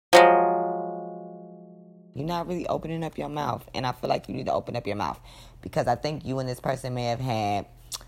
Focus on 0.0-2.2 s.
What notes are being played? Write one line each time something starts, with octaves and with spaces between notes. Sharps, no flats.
F3 F#3 G#3